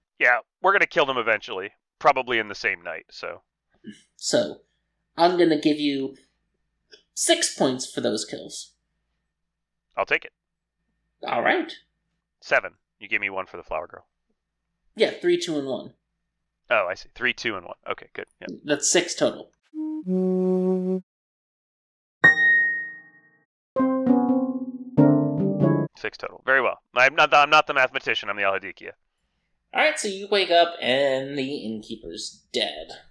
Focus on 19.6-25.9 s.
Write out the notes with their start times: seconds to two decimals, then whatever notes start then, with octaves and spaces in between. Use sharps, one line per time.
19.74 D#4
20.05 F#3
22.24 A#6
23.76 C4 C5
24.07 B3 C#4
24.29 C4
24.97 D3 D#3 A3 C4 D4 A#4
25.38 D#3 G3
25.60 D3 F3 G#3 E4 C#5